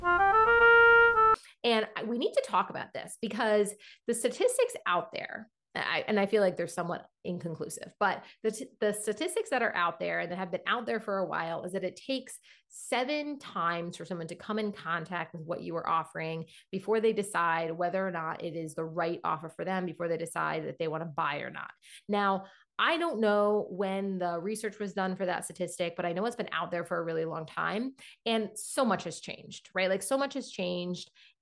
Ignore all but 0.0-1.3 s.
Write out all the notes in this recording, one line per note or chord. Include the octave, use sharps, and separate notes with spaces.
F4
G4
A4
A#4
A#4
A4